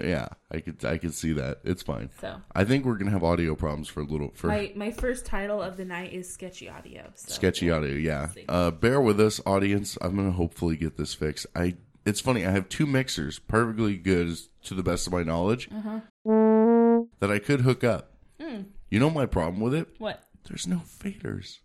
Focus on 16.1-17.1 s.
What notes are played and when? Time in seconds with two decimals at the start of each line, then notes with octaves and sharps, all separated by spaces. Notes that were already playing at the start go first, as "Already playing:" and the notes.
16.28 A3
16.65 A#3